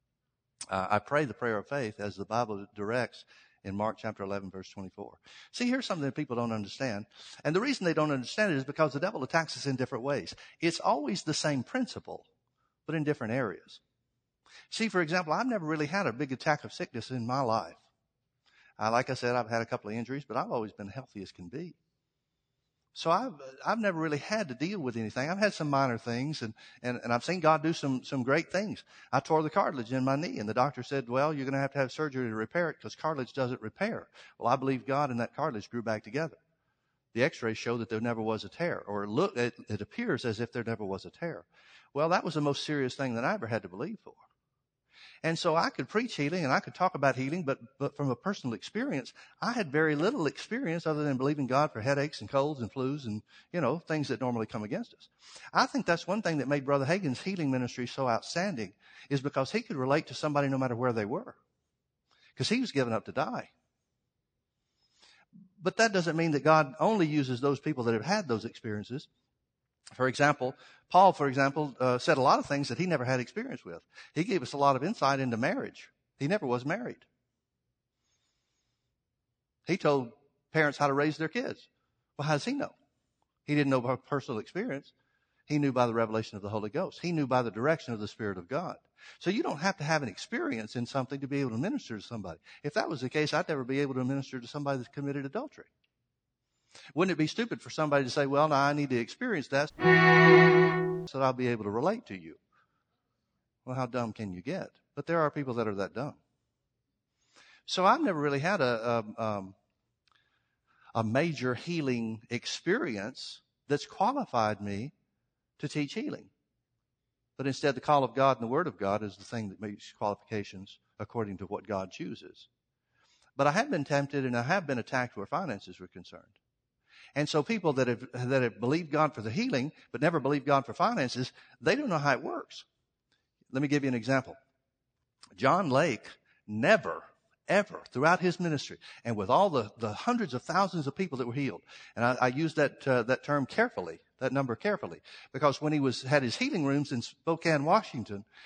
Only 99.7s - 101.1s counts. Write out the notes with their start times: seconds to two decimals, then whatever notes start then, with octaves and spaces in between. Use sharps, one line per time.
99.80 E3 F#4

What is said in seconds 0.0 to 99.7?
Uh, I pray the prayer of faith as the Bible directs in Mark chapter 11 verse 24. See, here's something that people don't understand. And the reason they don't understand it is because the devil attacks us in different ways. It's always the same principle, but in different areas. See, for example, I've never really had a big attack of sickness in my life. Uh, like I said, I've had a couple of injuries, but I've always been healthy as can be. So I've, I've never really had to deal with anything. I've had some minor things and, and, and I've seen God do some, some great things. I tore the cartilage in my knee and the doctor said, well, you're going to have to have surgery to repair it because cartilage doesn't repair. Well, I believe God and that cartilage grew back together. The x-rays show that there never was a tear or look, it, it appears as if there never was a tear. Well, that was the most serious thing that I ever had to believe for. And so I could preach healing and I could talk about healing, but, but from a personal experience, I had very little experience other than believing God for headaches and colds and flus and, you know, things that normally come against us. I think that's one thing that made Brother Hagin's healing ministry so outstanding is because he could relate to somebody no matter where they were. Because he was given up to die. But that doesn't mean that God only uses those people that have had those experiences. For example, Paul, for example, uh, said a lot of things that he never had experience with. He gave us a lot of insight into marriage. He never was married. He told parents how to raise their kids. Well, how does he know? He didn't know by personal experience. He knew by the revelation of the Holy Ghost. He knew by the direction of the Spirit of God. So you don't have to have an experience in something to be able to minister to somebody. If that was the case, I'd never be able to minister to somebody that's committed adultery. Wouldn't it be stupid for somebody to say, well, now I need to experience that